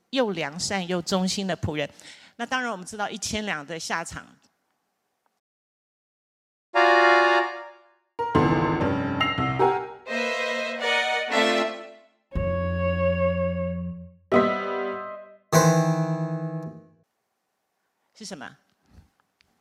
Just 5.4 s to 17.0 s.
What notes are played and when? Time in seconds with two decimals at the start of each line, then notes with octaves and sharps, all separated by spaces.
6.75 F4 F#4 D5 F5 G#5 A#5
8.19 A#4
8.35 G#1 C#2 E3 B3 A4 C6
8.80 F1 G2 C#4
9.20 E6 A#6 C7 F7
9.38 C2
9.59 G4 A#4 F#5 G#5
10.07 A#3 B4 C5 D#5 E5
10.79 A#4 D5 D#5 F#5
11.30 A3 C4 D4 F4 E5 B6
12.35 F2 C#5
14.32 G3 B3 C5 D#5 E5 B6
15.53 D#3 E3 B4 C5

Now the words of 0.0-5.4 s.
又良善又忠心的仆人。那当然我们知道一千两的下场